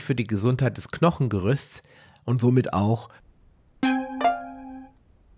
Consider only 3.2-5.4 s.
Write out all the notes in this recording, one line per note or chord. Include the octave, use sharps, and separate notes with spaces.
C4 G5 G#5
D5 F5